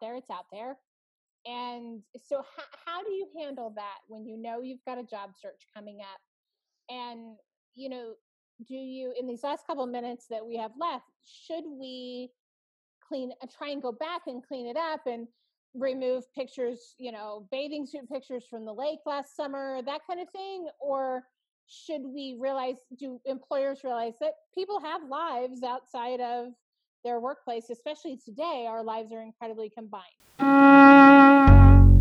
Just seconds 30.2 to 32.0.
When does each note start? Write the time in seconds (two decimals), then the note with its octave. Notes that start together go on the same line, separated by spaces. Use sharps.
30.44 C#4
31.47 F#1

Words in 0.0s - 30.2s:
there, it's out there? And so, how, how do you handle that when you know you've got a job search coming up? And, you know, do you, in these last couple minutes that we have left, should we clean, uh, try and go back and clean it up and remove pictures, you know, bathing suit pictures from the lake last summer, that kind of thing? Or should we realize, do employers realize that people have lives outside of their workplace, especially today, our lives are incredibly combined.